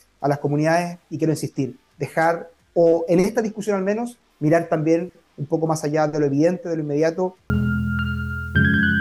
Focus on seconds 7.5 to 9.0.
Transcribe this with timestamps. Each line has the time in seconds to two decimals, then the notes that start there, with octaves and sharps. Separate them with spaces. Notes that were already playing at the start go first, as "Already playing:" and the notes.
Already playing: E2 B2 G#3 F6
7.99 F6
8.55 F#2 C#3 F3 G#3 G6
8.65 G#6
8.74 G6
8.83 F#6